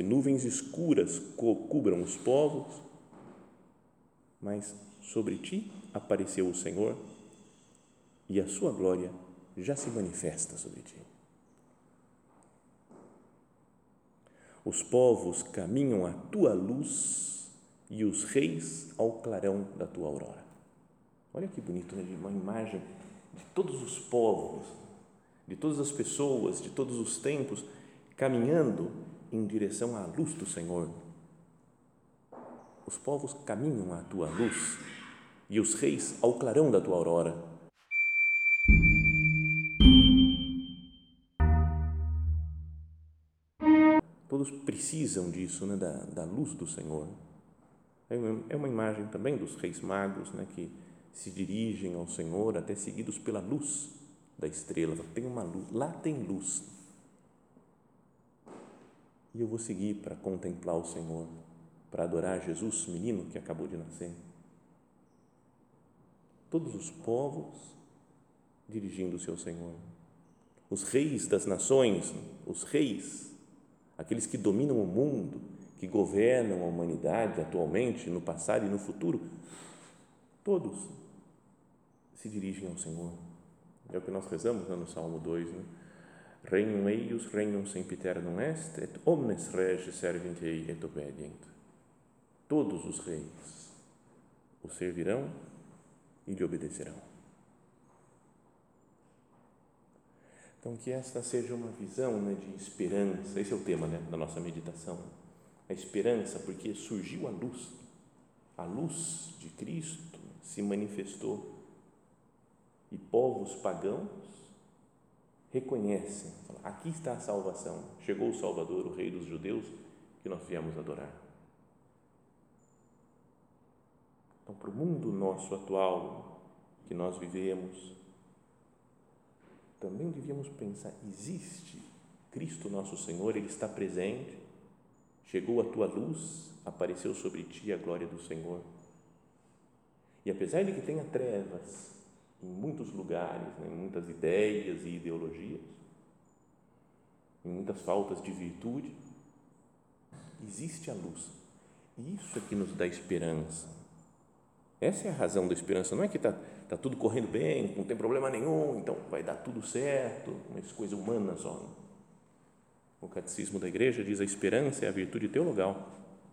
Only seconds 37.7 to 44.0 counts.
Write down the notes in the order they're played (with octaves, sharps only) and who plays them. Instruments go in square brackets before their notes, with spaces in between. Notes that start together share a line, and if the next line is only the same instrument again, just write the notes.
[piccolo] D7
[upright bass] D#3
[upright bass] F3 C4 [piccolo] G7
[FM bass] D#2
[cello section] D#4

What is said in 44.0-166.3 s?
Todos precisam disso, né, da, da luz do Senhor. É uma, é imagem também dos reis magos, né, que se dirigem ao Senhor até seguidos pela luz da estrela. Tem uma luz, lá tem luz. E eu vou seguir para contemplar o Senhor, para adorar Jesus, menino que acabou de nascer todos os povos dirigindo-se ao Senhor. Os reis das nações, os reis, aqueles que dominam o mundo, que governam a humanidade atualmente, no passado e no futuro, todos se dirigem ao Senhor. É o que nós rezamos né, no Salmo 2, né? Regnum eius, regnum sempiternum est, et omnes reges servint ei et obedient. Todos os reis o servirão e lhe obedecerão. Então, que esta seja uma visão né, de esperança, esse é o tema né, da nossa meditação. A esperança, porque surgiu a luz, a luz de Cristo se manifestou e povos pagãos reconhecem, aqui está a salvação, chegou o Salvador, o Rei dos Judeus, que nós viemos adorar. Então, para o mundo nosso atual que nós vivemos, também devíamos pensar: existe Cristo nosso Senhor, Ele está presente, chegou a tua luz, apareceu sobre ti a glória do Senhor. E apesar de que tenha trevas em muitos lugares, né, em muitas ideias e ideologias, em muitas faltas de virtude, existe a luz. E isso é que nos dá esperança essa é a razão da esperança. Não é que está tá tudo correndo bem, não tem problema nenhum, então vai dar tudo certo, mas coisa humana só. O catecismo da igreja diz: a esperança é a virtude teologal